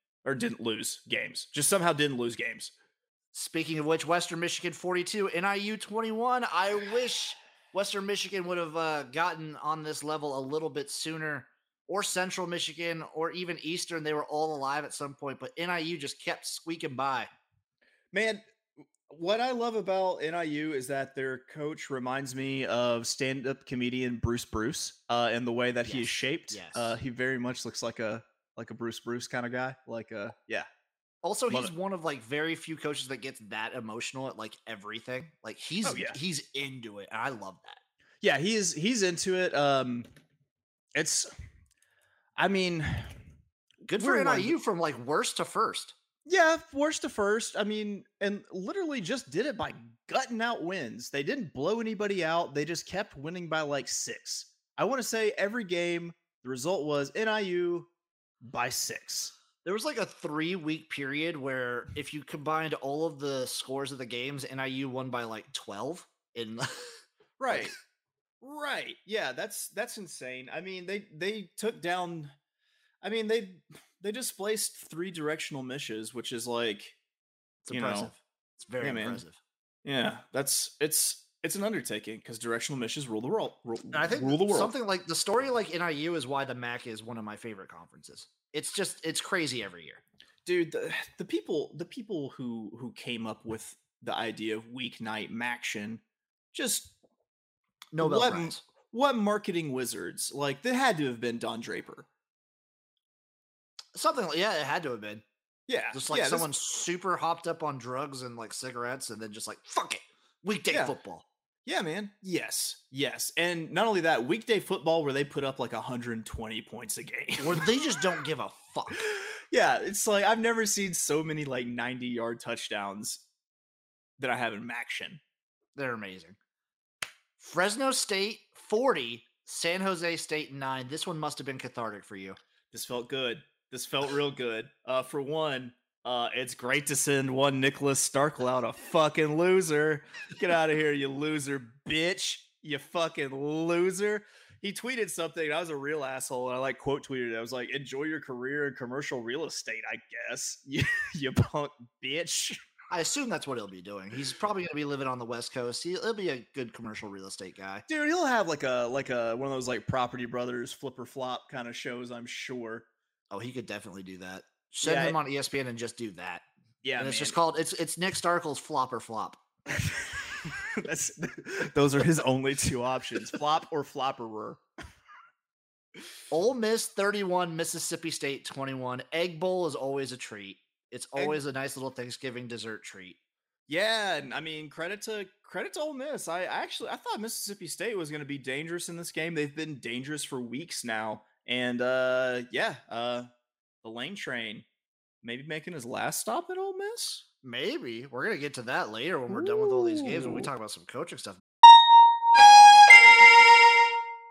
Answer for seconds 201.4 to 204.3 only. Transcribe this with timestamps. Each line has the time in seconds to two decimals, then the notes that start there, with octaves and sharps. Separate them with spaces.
201.63 A#5
202.35 G#5
202.90 A#4 C7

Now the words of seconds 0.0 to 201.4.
or didn't lose games. Just somehow didn't lose games. Speaking of which, Western Michigan 42, NIU 21. I wish Western Michigan would have uh, gotten on this level a little bit sooner, or Central Michigan, or even Eastern. They were all alive at some point, but NIU just kept squeaking by. Man, what I love about NIU is that their coach reminds me of stand-up comedian Bruce Bruce, uh, in the way that he is shaped. yes. Uh, he very much looks like a like a Bruce Bruce kind of guy. Like uh yeah. Also, Love he's it. one of like very few coaches that gets that emotional at like everything. Like he's Oh, yeah. he's into it, and I love that. Yeah, he is he's into it. Um it's I mean, Good for We're one NIU from like worst to first. Yeah, worst to first. I mean, and literally just did it by gutting out wins. They didn't blow anybody out. They just kept winning by like 6. I want to say every game the result was NIU by 6. There was like a three week period where if you combined all of the scores of the games, NIU won by like 12 in Right. Right. Yeah, that's that's insane. I mean, they they took down I mean, they they displaced three directional mishes, which is like it's impressive. Know, it's very yeah, impressive. Man. Yeah, that's it's it's an undertaking because directional missions rule the world. Rule, I think rule the world. Something like the story like NIU is why the MAC is one of my favorite conferences. It's just it's crazy every year, dude. The, the people the people who who came up with the idea of weeknight MACtion just Nobel what, Prize. What marketing wizards? Like that had to have been Don Draper. Something like yeah, it had to have been. Yeah, just like yeah, someone this... super hopped up on drugs and like cigarettes, and then just like fuck it, weekday yeah. football. Yeah, man. Yes, yes, and not only that, weekday football where they put up like 120 points a game, where they just don't give a fuck. yeah, it's like I've never seen so many like 90 yard touchdowns that I have in MACtion. They're amazing. Fresno State 40, San Jose State 9. This one must have been cathartic for you. This felt good. This felt real good. Uh, for one, uh, it's great to send one Nicholas Starkel out a fucking loser. Get out of here, you loser bitch. You fucking loser. He tweeted something. I was a real asshole, and I like quote tweeted. It. I was like, "Enjoy your career in commercial real estate, I guess." You, you punk bitch. I assume that's what he'll be doing. He's probably going to be living on the West Coast. He'll be a good commercial real estate guy. Dude, he'll have like a like a one of those like Property Brothers flip or flop kind of shows. I'm sure. Oh, he could definitely do that. Send yeah, him on ESPN and just do that. Yeah, and it's just called it's it's Nick Starkel's flop or flop. That's those are his only two options: flop or flopperer. Ole Miss 31, Mississippi State 21. Egg Bowl is always a treat. It's always Egg- a nice little Thanksgiving dessert treat. Yeah, and I mean credit to credit to Ole Miss. I actually I thought Mississippi State was going to be dangerous in this game. They've been dangerous for weeks now, and uh, yeah, uh, the Lane Train maybe making his last stop at Ole Miss. Maybe we're gonna get to that later when we're Ooh. done with all these games when we talk about some coaching stuff.